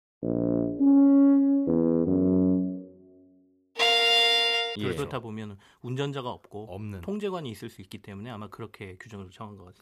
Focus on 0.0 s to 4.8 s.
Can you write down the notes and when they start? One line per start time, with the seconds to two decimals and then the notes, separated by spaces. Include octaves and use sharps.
0.22 A#1
0.80 C#4
1.67 E2
2.07 F#2
3.76 A#4 F5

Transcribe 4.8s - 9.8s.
예. 그렇다 보면 운전자가 없고 없는. 통제관이 있을 수 있기 때문에 아마 그렇게 규정을 정한 것 같습니다.